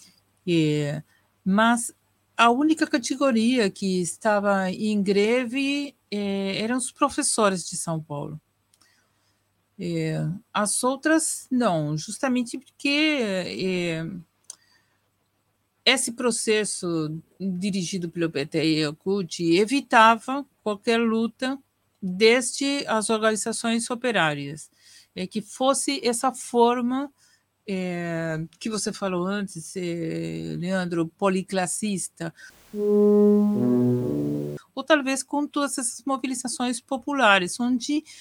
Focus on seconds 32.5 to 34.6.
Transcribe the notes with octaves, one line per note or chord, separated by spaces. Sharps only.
G#3
B2
D2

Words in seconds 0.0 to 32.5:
é, mas a única categoria que estava em greve é, eram os professores de São Paulo. É, as outras não, justamente porque é, esse processo dirigido pelo PT e o CUT evitava qualquer luta desde as organizações operárias, é que fosse essa forma é, que você falou antes, Leandro, policlassista,